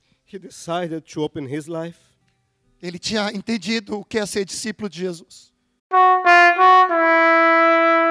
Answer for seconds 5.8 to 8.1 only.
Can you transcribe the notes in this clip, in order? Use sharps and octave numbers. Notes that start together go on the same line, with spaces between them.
F#4
F4
F#4
E4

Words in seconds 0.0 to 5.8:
He decided to open his life. Ele tinha entendido o que é ser discípulo de Jesus.